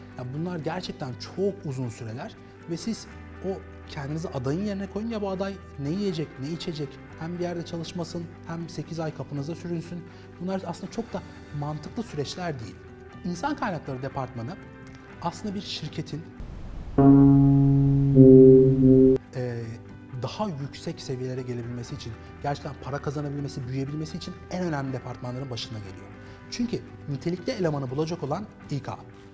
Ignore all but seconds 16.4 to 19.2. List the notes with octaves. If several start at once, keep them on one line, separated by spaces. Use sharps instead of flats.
C#3
C3
C3